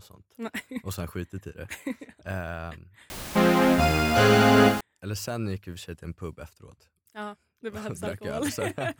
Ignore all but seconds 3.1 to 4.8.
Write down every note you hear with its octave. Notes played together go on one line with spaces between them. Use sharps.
F3 G#3 C4
D#2 F5 D#7
A2 G#3 C4 G#4 F5 F#6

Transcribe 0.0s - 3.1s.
sånt. Nej. Och sen skitit i det. Ehm,